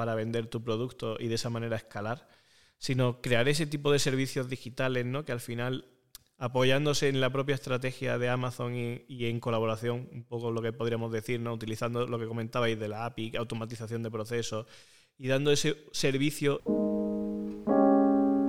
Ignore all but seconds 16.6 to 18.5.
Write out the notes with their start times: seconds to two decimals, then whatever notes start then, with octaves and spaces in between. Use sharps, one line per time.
16.66 G#3 D#4 A#4
17.67 G#3 C#4 G4